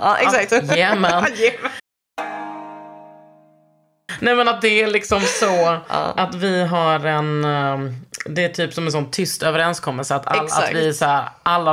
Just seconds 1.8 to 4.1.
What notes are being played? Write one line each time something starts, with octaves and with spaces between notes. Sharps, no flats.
D#3 G#3 A#3